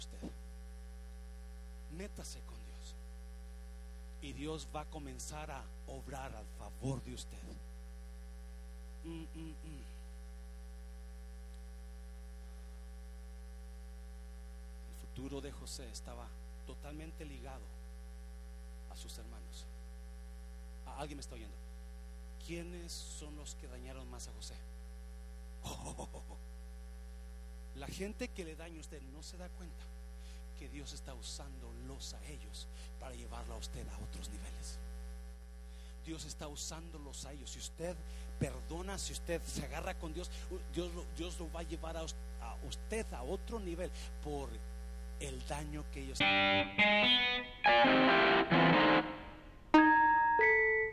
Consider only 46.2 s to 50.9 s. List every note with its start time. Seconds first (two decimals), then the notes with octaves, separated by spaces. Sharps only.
46.21 D4 G5
46.79 G#3
47.02 B3
47.66 D5 D#5 G#5
47.84 C4 D#4 G4
48.07 E4 F4 G4
48.52 E3 B3 C4 F4
48.73 D3 D#4 C5 A#5
49.74 D#4 A#5 G#6
50.39 A4 B6 C#7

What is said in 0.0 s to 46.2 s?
usted. Métase con Dios. Y Dios va a comenzar a obrar al favor de usted. Mm, mm, mm. El futuro de José estaba totalmente ligado a sus hermanos. ¿Alguien me está oyendo? ¿Quiénes son los que dañaron más a José? La gente que le daña a usted no se da cuenta que Dios está usándolos a ellos para llevarlo a usted a otros niveles. Dios está usándolos a ellos. Si usted perdona, si usted se agarra con Dios, Dios, Dios lo va a llevar a, a usted a otro nivel por el daño que ellos